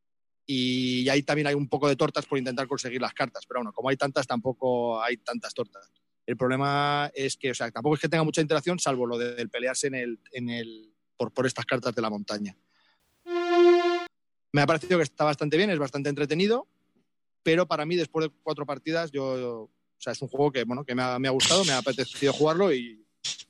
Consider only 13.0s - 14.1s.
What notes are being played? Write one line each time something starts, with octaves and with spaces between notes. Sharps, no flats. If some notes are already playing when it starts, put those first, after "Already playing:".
F4